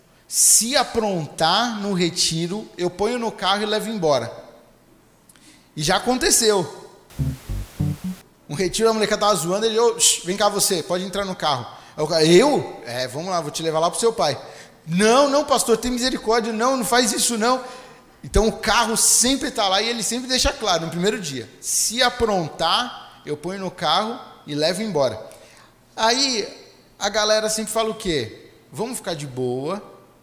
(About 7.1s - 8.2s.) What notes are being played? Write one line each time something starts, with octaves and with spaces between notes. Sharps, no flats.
D2 C3
G1
F#2 D3
F#3